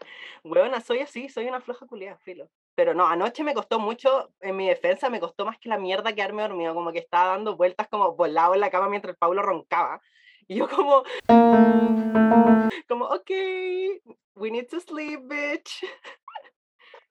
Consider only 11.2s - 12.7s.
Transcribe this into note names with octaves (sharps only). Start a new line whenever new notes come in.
A#3
A3
A3
A#3
A3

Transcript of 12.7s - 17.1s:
como, ok, we need to sleep, bitch.